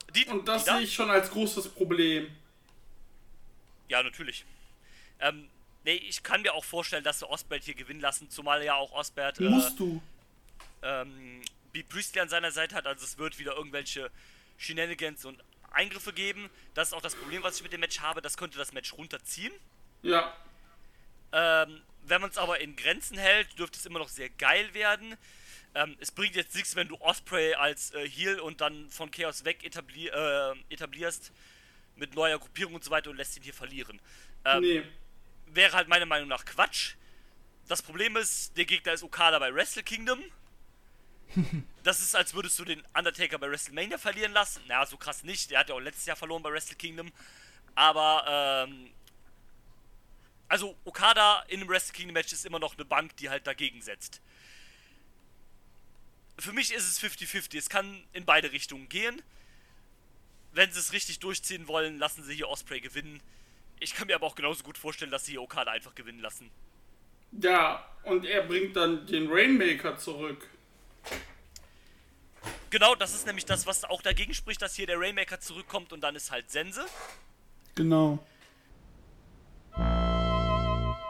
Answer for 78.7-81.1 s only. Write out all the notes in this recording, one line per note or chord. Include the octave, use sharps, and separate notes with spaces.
A#1 E5 C6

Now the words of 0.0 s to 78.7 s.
die, und das sehe ich schon als großes Problem. Ja, natürlich. Ähm, nee, ich kann mir auch vorstellen, dass sie Osbert hier gewinnen lassen, zumal ja auch Osbert äh, Musst du. ähm, Bea Priestley an seiner Seite hat, also es wird wieder irgendwelche Shenanigans und Eingriffe geben. Das ist auch das Problem, was ich mit dem Match habe. Das könnte das Match runterziehen. Ja. Ähm, wenn man es aber in Grenzen hält, dürfte es immer noch sehr geil werden. Ähm, es bringt jetzt nichts, wenn du Osprey als äh, Heal und dann von Chaos weg etabli äh, etablierst mit neuer Gruppierung und so weiter und lässt ihn hier verlieren. Ähm, nee. Wäre halt meiner Meinung nach Quatsch. Das Problem ist, der Gegner ist Okada bei Wrestle Kingdom. Das ist, als würdest du den Undertaker bei WrestleMania verlieren lassen. Na, so krass nicht. Der hat ja auch letztes Jahr verloren bei Wrestle Kingdom. Aber, ähm. Also, Okada in einem Wrestle Kingdom Match ist immer noch eine Bank, die halt dagegen setzt. Für mich ist es 50-50. Es kann in beide Richtungen gehen. Wenn sie es richtig durchziehen wollen, lassen sie hier Osprey gewinnen. Ich kann mir aber auch genauso gut vorstellen, dass sie hier Okada einfach gewinnen lassen. Ja, und er bringt dann den Rainmaker zurück. Genau, das ist nämlich das, was auch dagegen spricht, dass hier der Rainmaker zurückkommt und dann ist halt Sense. Genau.